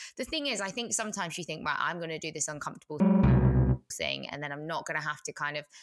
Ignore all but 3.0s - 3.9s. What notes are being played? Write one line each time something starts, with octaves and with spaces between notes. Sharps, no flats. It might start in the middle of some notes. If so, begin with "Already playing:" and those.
Already playing: F#3 G#3
C2 B2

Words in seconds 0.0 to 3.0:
the thing is i think sometimes you think right i'm going to do this uncomfortable